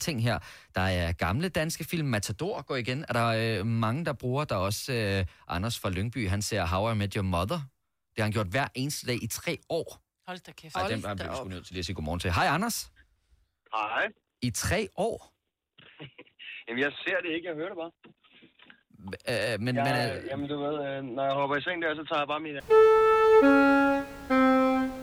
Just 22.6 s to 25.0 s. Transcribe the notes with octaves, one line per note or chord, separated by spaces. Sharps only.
A4
C#4
C4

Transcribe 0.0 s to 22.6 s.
ting her. Der er gamle danske film, Matador går igen. Er der uh, mange, der bruger, der er også uh, Anders fra Lyngby, han ser How I Met Your Mother. Det har han gjort hver eneste dag i tre år. Hold da kæft. Ej, den bliver vi sgu nødt til lige at sige godmorgen til. Hej, Anders. Hej. I tre år? Jamen, jeg ser det ikke, jeg hører det bare. Uh, men, jeg, men, uh... Jamen, du ved, øh, når jeg hopper i seng der, så tager jeg bare min